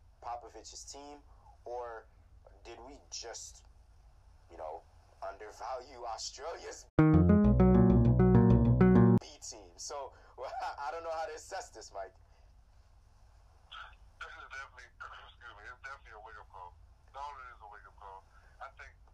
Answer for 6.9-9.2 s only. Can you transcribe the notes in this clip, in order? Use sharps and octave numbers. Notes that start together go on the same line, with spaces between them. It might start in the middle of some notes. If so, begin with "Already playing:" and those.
D#3
F2
G#3
B1
F#3
A#2
B1
B1
F#3
A#2
B1
B1
F#3
A#2